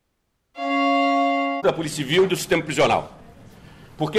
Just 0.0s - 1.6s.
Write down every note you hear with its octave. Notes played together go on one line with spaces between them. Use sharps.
C#4 F5